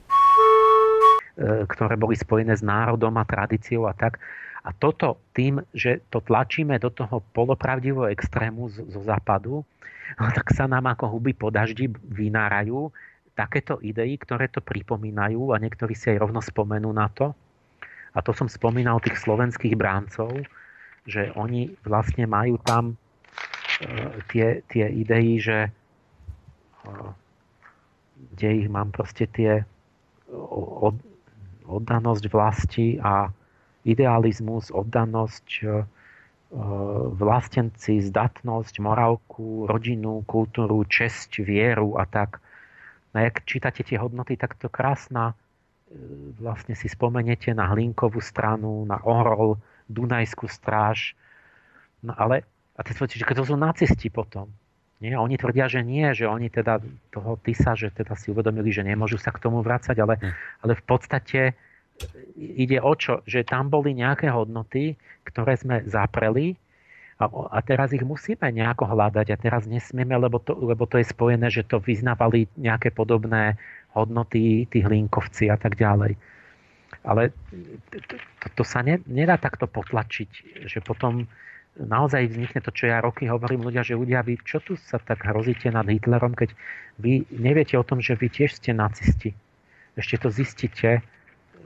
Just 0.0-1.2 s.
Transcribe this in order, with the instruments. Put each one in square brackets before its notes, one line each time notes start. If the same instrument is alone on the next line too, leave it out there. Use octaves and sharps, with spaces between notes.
[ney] C#6
[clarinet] A4
[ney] C#6